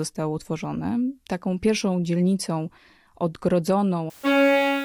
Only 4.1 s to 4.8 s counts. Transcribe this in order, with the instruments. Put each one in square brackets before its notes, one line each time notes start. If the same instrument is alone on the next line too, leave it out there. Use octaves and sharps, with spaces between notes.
[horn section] C#4